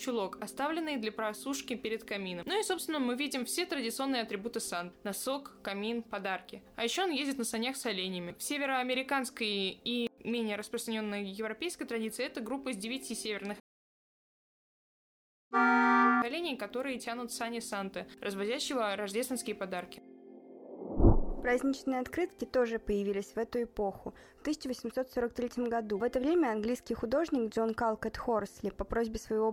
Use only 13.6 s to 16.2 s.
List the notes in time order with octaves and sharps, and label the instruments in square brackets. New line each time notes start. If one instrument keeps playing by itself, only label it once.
[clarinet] B3 [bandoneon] G4 A#4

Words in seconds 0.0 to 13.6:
чулок, оставленный для просушки перед камином. Ну и, собственно, мы видим все традиционные атрибуты Сан. Носок, камин, подарки. А еще он ездит на санях с оленями. В североамериканской и менее распространенной европейской традиции это группа из девяти северных